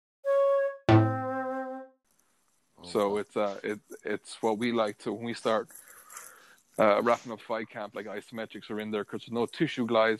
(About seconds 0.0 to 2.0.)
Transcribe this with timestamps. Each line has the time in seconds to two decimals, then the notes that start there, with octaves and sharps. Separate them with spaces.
0.25 C#5
0.89 A2 C4